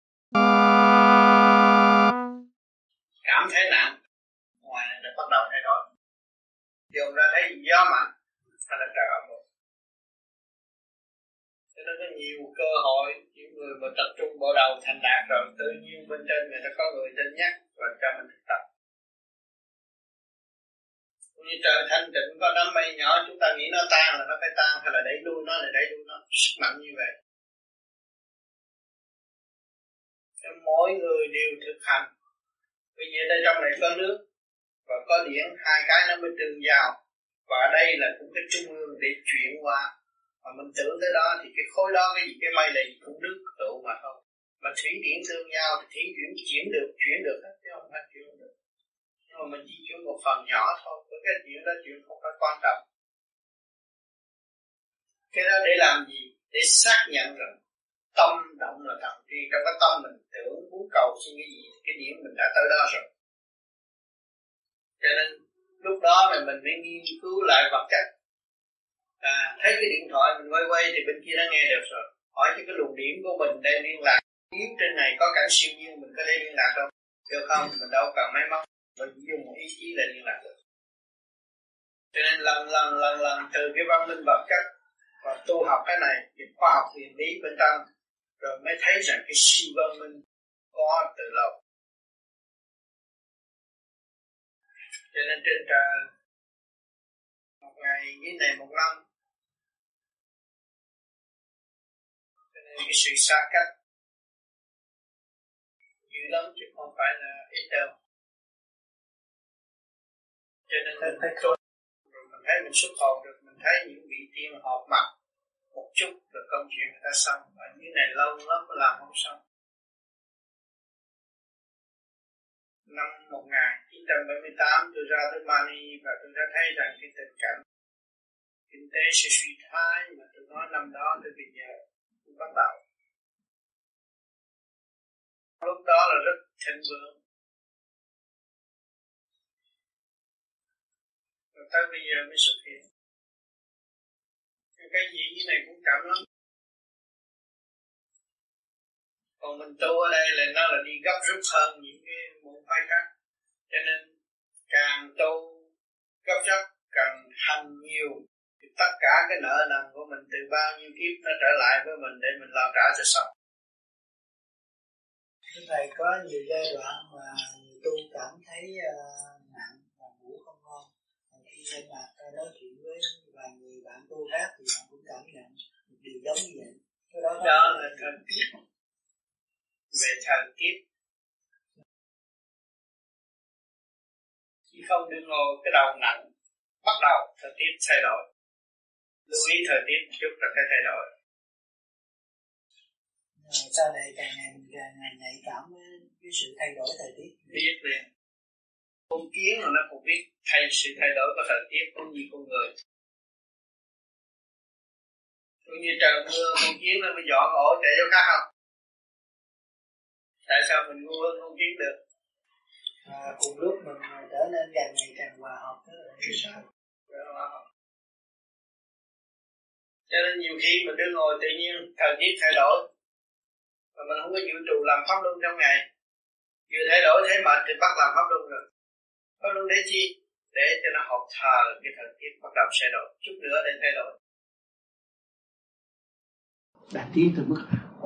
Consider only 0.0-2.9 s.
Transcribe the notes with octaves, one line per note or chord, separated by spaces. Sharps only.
G#3 B3 F5 D6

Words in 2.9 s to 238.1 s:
cảm thấy nặng ngoài nó bắt đầu thay đổi. Dồn ra thấy gió mạnh, hay là trời âm rồi cho nên có nhiều cơ hội, những người mà tập trung bộ đầu thành đạt rồi, tự nhiên bên trên người ta có người tin nhắc và cho mình thực tập. Như trời thanh tịnh, có đám mây nhỏ, chúng ta nghĩ nó tan là nó phải tan, hay là đẩy lui nó là đẩy lui nó. Sức mạnh như vậy. Mỗi người đều thực hành. Bây giờ đây trong này có nước và có điện, hai cái nó mới tương giao và đây là cũng cái trung ương để chuyển qua mà mình tưởng tới đó thì cái khối đó cái gì, cái mây này cũng nước tụ mà thôi. Mà thủy điển tương nhau thì thủy chuyển chuyển được chuyển được hết, chứ không phải chuyển được. Nhưng mà mình chỉ chuyển một phần nhỏ thôi với cái chuyện đó chuyện không phải quan trọng. Cái đó để làm gì? Để xác nhận rằng tâm động là thần tri trong cái tâm mình tưởng, muốn cầu xin cái gì cái điểm mình đã tới đó rồi cho nên lúc đó mà mình mới nghiên cứu lại vật chất. À, thấy cái điện thoại mình quay quay thì bên kia đã nghe được rồi. Hỏi cho cái luồng điểm của mình đây liên lạc. Nếu trên này có cảnh siêu nhiên mình có thể liên lạc không? Được không? Mình đâu cần máy móc. Mình chỉ dùng một ý chí là liên lạc được. Cho nên lần lần lần lần từ cái văn minh vật chất và tu học cái này thì khoa học huyền lý bên trong rồi mới thấy rằng cái siêu văn minh có từ lâu. Cho nên trên trời một ngày dưới này một năm. Cho nên cái sự xa cách dữ lắm chứ không phải là ít đâu. Cho nên mình thấy rồi mình thấy mình xuất hồn được mình thấy những vị tiên họp mặt một chút rồi công chuyện người ta xong. Và như này lâu lắm mới làm không xong năm 1978 tôi ra tới Mali và tôi đã thấy rằng cái tình cảnh kinh tế sẽ suy thoái mà tôi nói năm đó tới bây giờ cũng bắt đầu lúc đó là rất thịnh vượng. Rồi tới bây giờ mới xuất hiện. Cái gì như này cũng cảm lắm. Còn mình tu ở đây là nó là đi gấp rút hơn những cái môn phái khác. Cho nên càng tu gấp rút càng hành nhiều thì tất cả cái nợ nần của mình từ bao nhiêu kiếp nó trở lại với mình để mình lo trả cho xong. Thưa Thầy có nhiều giai đoạn mà người tu cảm thấy uh, nặng và ngủ không ngon. Khi lên mặt nói chuyện với vài người bạn tu khác thì họ cũng cảm nhận một điều giống như vậy. Cái đó, đó là thời tiết về thời tiết. Chỉ không được ngồi cái đầu nặng bắt đầu thời tiết thay đổi. Lưu ý thời tiết chút là cái thay đổi. Rồi sau này càng ngày mình càng ngày nhạy cảm với cái sự thay đổi thời tiết. Biết liền con kiến mà nó cũng biết thay sự thay đổi của thời tiết cũng như con người. Cũng như trời mưa con kiến nó mới dọn ổ để cho cá không tại sao mình ngu hơn con kiến được? À, cùng lúc mình trở nên càng ngày càng hòa hợp với lại sao cho nên nhiều khi mình đứng ngồi tự nhiên thời tiết thay đổi. Mà mình không có dự trù làm pháp luân trong ngày. Vừa thay đổi thế mà thì bắt làm pháp luân rồi. Pháp luân để chi? Để cho nó học thờ cái thời tiết bắt đầu thay đổi. Chút nữa để thay đổi. Đã tiến từ mức nào?